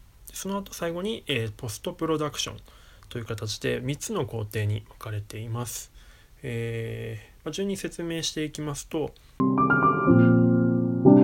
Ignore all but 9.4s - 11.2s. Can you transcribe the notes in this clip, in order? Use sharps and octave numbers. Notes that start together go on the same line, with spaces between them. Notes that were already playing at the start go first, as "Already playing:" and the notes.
Already playing: C3 G3 C4 C6
D6
F6
D6
A#2 F3 C4
C3 G3 D4